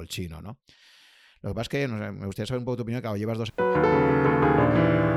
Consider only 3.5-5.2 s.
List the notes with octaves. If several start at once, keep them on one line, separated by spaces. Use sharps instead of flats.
F#3 B4
D#2
A4
C#3
C#3
D#2 A4
D#2 G#4
A#1
E3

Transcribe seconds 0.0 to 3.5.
el chino, ¿no? Lo que pasa es que me gustaría saber un poco tu opinión, claro, llevas dos